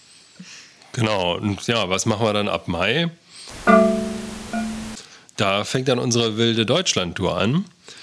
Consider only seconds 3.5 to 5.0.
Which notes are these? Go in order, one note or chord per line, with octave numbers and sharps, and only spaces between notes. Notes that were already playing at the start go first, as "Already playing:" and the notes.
G3 A3 F#4 A4 E5 D6
A3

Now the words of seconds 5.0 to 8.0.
Da fängt dann unsere wilde Deutschland-Tour an.